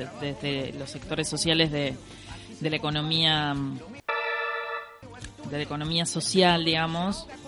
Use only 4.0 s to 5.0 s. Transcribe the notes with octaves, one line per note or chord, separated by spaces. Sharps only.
A#4 D5 E5 A5 D6 E6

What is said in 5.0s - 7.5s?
de la economía social, digamos,